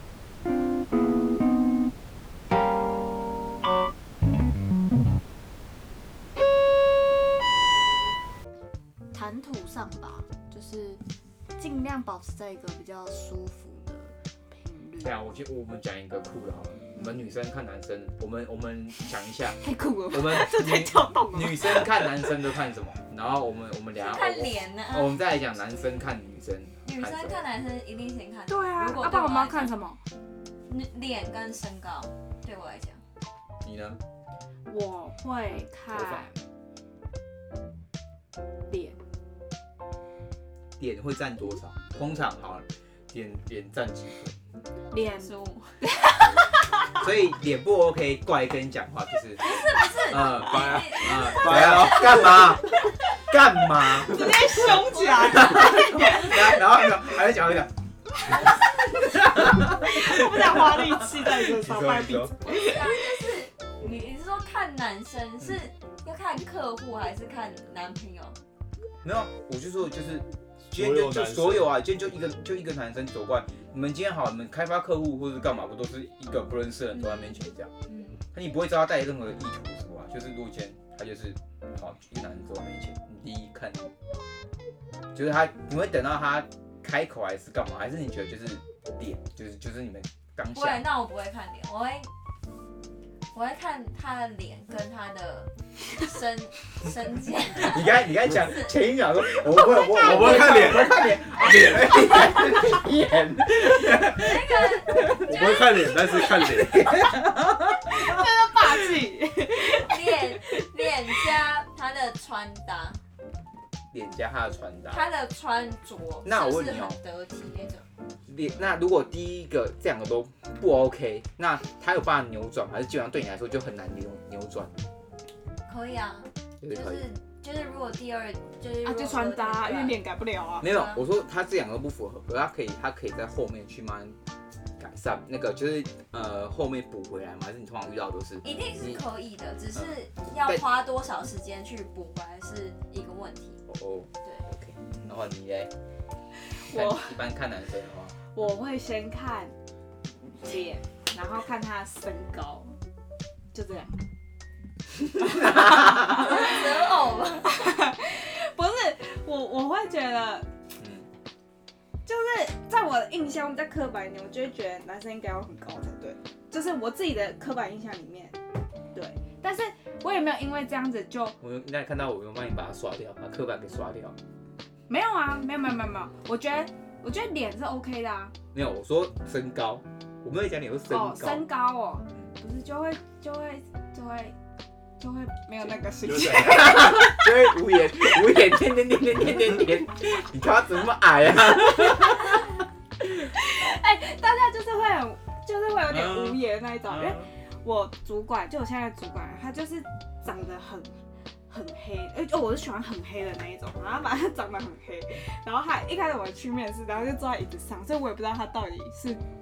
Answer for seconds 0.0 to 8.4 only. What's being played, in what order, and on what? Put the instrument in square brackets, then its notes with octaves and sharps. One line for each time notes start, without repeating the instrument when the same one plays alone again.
[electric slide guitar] C4 D4 F4
A#3 B3 E4 F4 G#4
B3 C4 D#4 D#5
[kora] G3 A#3 C#4 [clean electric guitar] A#4
[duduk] F#3 [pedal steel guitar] B5 C#6 D6
[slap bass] G#1 C#4
C#2 G3 B3
G2
F#3
C3 A#3 B3
B1 F#2
[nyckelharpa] C#5
B5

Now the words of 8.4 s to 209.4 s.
谈吐上吧，就是尽量保持在一个比较舒服。对啊，我先我们讲一个酷的好了。我们女生看男生，我们我们想一下，太酷了。我们女女生看男生都看什么？然后我们我们俩看脸呢。我们再来讲男生看女生。女生看男生一定先看。对啊，要不然我们要看什么？脸跟身高，对我来讲。你呢？我会看脸，脸会占多少？通常好了，脸脸占几分？脸书。所以脸不 OK，过来跟你讲话就是不是不是，嗯，乖啊嗯，白啊，干嘛？干嘛？直接凶起来，然后然后还在讲一讲，我不想花力气在你身上，卖你说币。不是啊，就是你你是说看男生是要看客户还是看男朋友？没有，我就说就是今天就就所有啊，今天就一个就一个男生走过来，你们今天好，你们开发客户或者干嘛，不都是一个不认识的人走在面前这样？嗯，那你不会知道他带任何的意图是什么啊？就是如果今天他就是好一个男人走在面前，你第一看就是他，你会等到他开口还是干嘛？还是你觉得就是点，就是就是你们当不会，那我不会看脸，我会我会看他的脸跟他的身身价。你刚才你刚才讲前一秒说 我不会，我我不会看脸我不会看脸，脸脸。我不会看脸，但是看脸。霸气。脸脸加他的穿搭，脸加他的穿搭。他的穿着那我问你哦得体那种？脸那如果第一个这两个都 不 OK，那他有办法扭转吗，还是基本上对你来说就很难扭扭转？可以啊，就就是就是如果第二就是啊，就穿搭，因为脸改不了啊。没有，我说他这两个不符合，可他可以，他可以在后面去慢慢改善，那个就是呃后面补回来吗？还是你通常遇到都是？一定是可以的，只是嗯要花多少时间去补回来是一个问题。哦对，，OK，然后你嘞？我一般看男生的话，我会先看脸，然后看他的身高，就这样。择偶吧，不是我，我会觉得嗯，就是在我的印象，在刻板里面，我就会觉得男生应该要很高才对，就是我自己的刻板印象里面，对。但是我也没有因为这样子就我有那你看到我有帮你把它刷掉，把刻板给刷掉。没有啊，没有没有没有没有，我觉得 我觉得脸是 OK 的啊。没有，我说身高，我没有讲你说身高。哦，身高哦，不是就会就会就会就会没有那个心情。就会无言无言，点点点点点点点，你看他怎么矮啊？哎、大家就是会很就是会有点无言那一种，因为嗯我主管就我现在的主管，他就是长得很很黑，哎、哦，我是喜欢很黑的那一种，然后反正他长得很黑，然后他一开始我去面试，然后就坐在椅子上，所以我也不知道他到底是